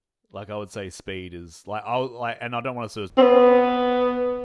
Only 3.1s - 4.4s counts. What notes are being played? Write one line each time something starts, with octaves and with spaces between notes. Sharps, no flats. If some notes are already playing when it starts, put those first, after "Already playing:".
C4
B3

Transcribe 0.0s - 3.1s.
Like I would say, speed is like I like, and I don't want to sort